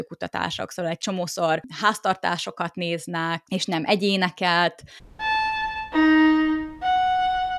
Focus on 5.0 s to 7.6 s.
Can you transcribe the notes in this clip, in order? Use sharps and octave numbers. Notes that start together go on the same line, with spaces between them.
A5
D#4
F#5